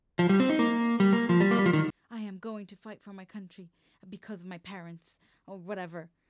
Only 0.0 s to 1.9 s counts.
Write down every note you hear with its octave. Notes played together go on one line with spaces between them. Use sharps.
F3
G3
C4
D#4
A#3
G3
A#3
F3
G3
A#3
G3
F3
D#3